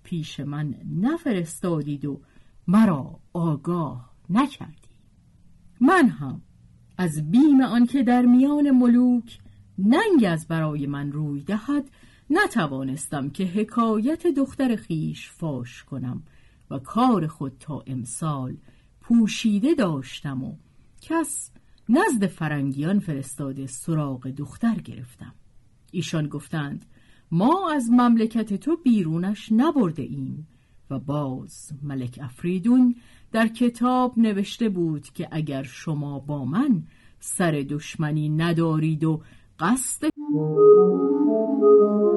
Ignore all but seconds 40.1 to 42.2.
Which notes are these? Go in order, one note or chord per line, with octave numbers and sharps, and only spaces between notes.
D4
D#3
G#4
F#3
C#4
D4
A3
C#4
G#4
G#3
F4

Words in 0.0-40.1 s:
پیش من نفرستادید و مرا آگاه نکردی. من هم از بیم آنکه در میان ملوک ننگ از برای من روی دهد نتوانستم که حکایت دختر خیش فاش کنم و کار خود تا امسال پوشیده داشتم و کس نزد فرنگیان فرستاده سراغ دختر گرفتم. ایشان گفتند ما از مملکت تو بیرونش نبرده ایم. و باز ملک افریدون در کتاب نوشته بود که اگر شما با من سر دشمنی ندارید و قصد